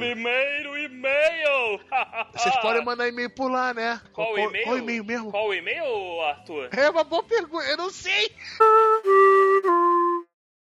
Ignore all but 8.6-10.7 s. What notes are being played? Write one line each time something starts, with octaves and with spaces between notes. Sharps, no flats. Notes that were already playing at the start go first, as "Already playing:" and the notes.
Already playing: A4
G4
G4
F4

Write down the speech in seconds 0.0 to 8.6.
primeiro e-mail! Vocês podem mandar e-mail por lá, né? Qual o e-mail? Qual e-mail mesmo? Qual o e-mail, Arthur? É uma boa pergunta, eu não sei.